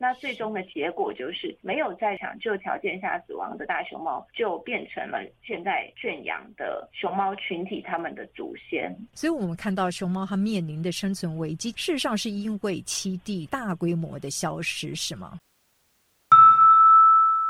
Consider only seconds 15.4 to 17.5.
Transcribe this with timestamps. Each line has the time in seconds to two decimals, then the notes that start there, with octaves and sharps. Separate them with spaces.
16.32 E6